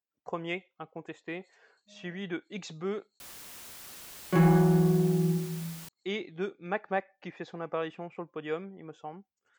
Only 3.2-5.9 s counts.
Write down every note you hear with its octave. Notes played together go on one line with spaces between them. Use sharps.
E3 F#3